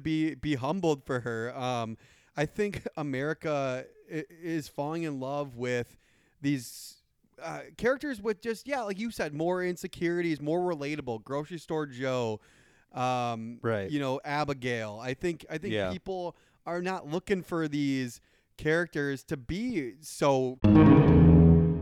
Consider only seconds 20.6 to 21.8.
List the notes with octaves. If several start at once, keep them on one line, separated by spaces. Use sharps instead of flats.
G#2
D#3
C#3
D3
E2